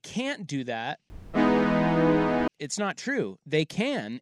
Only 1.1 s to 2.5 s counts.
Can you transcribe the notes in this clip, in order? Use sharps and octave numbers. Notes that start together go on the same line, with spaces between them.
E3 G#3 B3 D#4